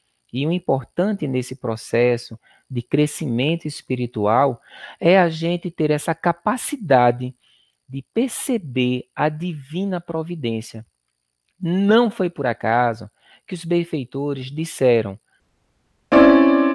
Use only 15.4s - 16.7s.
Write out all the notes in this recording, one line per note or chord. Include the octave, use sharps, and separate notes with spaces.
C4 C#4 E4 D5